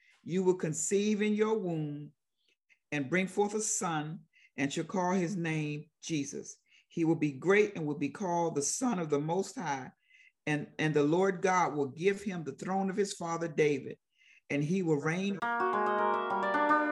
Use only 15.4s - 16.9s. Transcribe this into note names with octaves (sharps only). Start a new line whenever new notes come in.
A#3
F#4
G#3
D#5
A#4
E5
G3
D5
D4
D4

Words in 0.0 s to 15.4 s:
you will conceive in your womb and bring forth a son and shall call his name Jesus. He will be great and will be called the Son of the Most High. And, and the Lord God will give him the throne of his father David, and he will reign